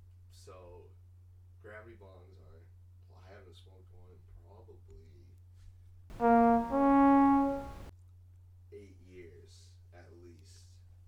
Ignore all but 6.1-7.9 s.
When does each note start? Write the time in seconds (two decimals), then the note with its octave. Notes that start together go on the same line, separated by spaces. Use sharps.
6.22 A#3
6.72 C#4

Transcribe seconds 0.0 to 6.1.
so gravity are. Well, I haven't smoked one in probably